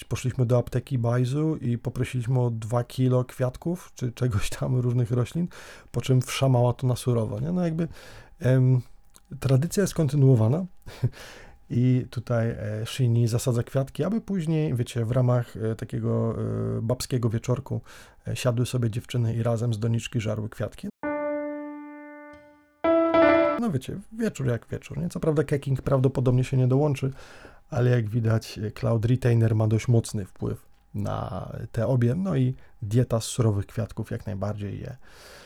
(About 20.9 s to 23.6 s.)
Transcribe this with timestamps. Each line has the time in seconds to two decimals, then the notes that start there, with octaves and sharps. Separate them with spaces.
21.03 D4
22.84 E4
23.14 E4
23.22 D4
23.29 E4